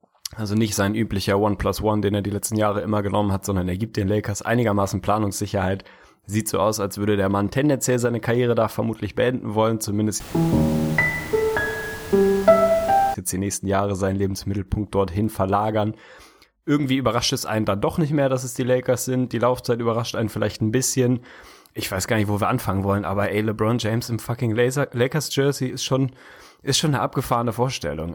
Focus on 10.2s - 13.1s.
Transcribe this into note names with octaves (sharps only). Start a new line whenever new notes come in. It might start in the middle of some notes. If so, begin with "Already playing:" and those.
E3
D#2
B6
A4
G#6
G3
E5
G5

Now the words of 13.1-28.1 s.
jetzt die nächsten Jahre seinen Lebensmittelpunkt dorthin verlagern. Irgendwie überrascht es einen dann doch nicht mehr, dass es die Lakers sind. Die Laufzeit überrascht einen vielleicht ein bisschen. Ich weiß gar nicht, wo wir anfangen wollen, aber ey, LeBron James im fucking Lakers Jersey ist schon, ist schon eine abgefahrene Vorstellung.